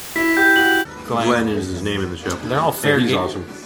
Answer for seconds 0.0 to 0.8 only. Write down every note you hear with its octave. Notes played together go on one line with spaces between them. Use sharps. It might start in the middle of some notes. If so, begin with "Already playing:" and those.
E4 B6
G4 G6
F#4 F#7